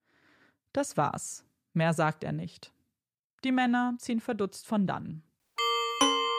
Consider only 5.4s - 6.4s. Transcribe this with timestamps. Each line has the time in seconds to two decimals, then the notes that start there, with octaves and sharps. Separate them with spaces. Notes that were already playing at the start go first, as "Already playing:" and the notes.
5.58 A#4 D6 C7 G7
6.01 C#4 A#4 B4 C6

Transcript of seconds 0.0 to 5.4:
Das war's. Mehr sagt er nicht. Die Männer ziehen verdutzt von dann.